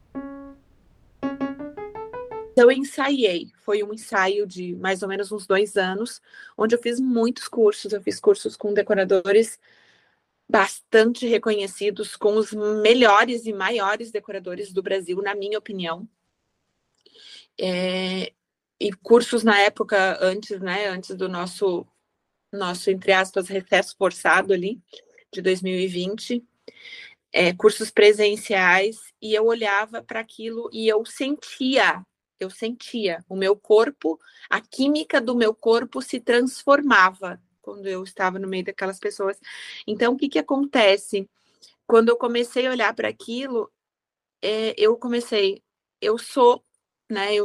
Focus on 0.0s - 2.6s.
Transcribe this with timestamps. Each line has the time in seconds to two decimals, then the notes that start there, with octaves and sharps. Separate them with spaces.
0.15 C#4
1.23 C#4
1.41 C#4
1.59 D4
1.77 G#4
1.95 A4
2.13 B4
2.31 A4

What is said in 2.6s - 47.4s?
eu ensaiei. Foi um ensaio de mais ou menos uns dois anos, onde eu fiz muitos cursos. Eu fiz cursos com decoradores bastante reconhecidos, com os melhores e maiores decoradores do Brasil, na minha opinião. É, e cursos na época antes, né, antes do nosso nosso entre aspas recesso forçado ali de 2020 é, cursos presenciais e eu olhava para aquilo e eu sentia, eu sentia o meu corpo, a química do meu corpo se transformava quando eu estava no meio daquelas pessoas. Então, o que que acontece? Quando eu comecei a olhar para aquilo, é, eu comecei, eu sou, né? Eu